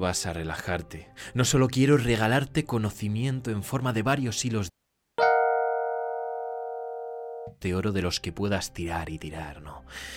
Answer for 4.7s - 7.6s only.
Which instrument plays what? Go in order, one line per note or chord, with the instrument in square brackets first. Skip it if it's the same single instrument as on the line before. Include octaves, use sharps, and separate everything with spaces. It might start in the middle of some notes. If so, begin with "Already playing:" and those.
[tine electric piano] A#4 D#5 F5 F#5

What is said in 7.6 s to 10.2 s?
de oro de los que puedas tirar y tirar, no.